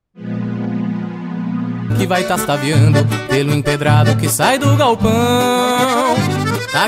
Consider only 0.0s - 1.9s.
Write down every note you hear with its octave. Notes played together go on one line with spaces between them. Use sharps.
A#2 F3 G#3 B3